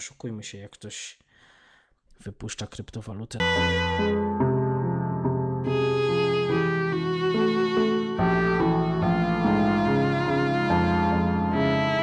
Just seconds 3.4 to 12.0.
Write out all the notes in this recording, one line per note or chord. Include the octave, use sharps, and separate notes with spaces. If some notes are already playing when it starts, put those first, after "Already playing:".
Already playing: F2 B4
F2
G#3
C3
F3
C3
C3 G#4
F3
E3 G4
E3 F#4
A3
A3
A#1 G4
E3 F#4
A#1 F4
G#2
C#3
C#3
F2
F2
C#3 E4